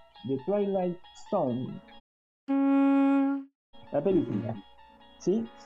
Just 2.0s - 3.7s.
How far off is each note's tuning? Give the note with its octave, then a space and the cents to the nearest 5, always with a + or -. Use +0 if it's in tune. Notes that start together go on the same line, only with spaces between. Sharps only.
C#4 -10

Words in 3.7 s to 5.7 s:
la película. ¿Sí?